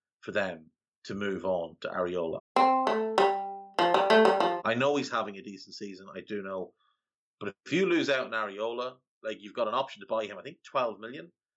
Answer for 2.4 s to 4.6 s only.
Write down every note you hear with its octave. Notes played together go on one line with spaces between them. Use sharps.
C4
A3
G3
F3
G3
A3
G3
F3